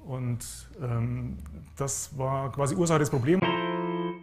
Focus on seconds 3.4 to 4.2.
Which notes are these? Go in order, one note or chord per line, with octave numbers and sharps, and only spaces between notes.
F3 E4 A4 C5 A#5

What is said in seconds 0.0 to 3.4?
Und ähm, das war quasi Ursache des Problems.